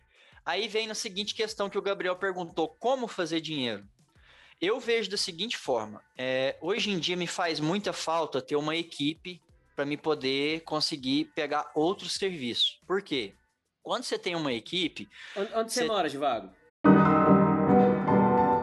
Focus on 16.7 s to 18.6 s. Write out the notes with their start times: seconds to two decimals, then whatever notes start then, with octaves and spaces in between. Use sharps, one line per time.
16.84 F#2 D#3 G3 D#4 D#6 F#6
17.05 C6 E6
17.26 F#2 D#3 G3 D#4
17.67 E2 B2 G3 B3
18.07 E2 B2 G3 B3 A5 C6
18.38 A5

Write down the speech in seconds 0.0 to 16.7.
Aí vem na seguinte questão que o Gabriel perguntou: como fazer dinheiro? Eu vejo da seguinte forma: é, hoje em dia me faz muita falta ter uma equipe para me poder conseguir pegar outros serviços. Por quê? Quando você tem uma equipe, Onde, onde você Cê- mora, Divago?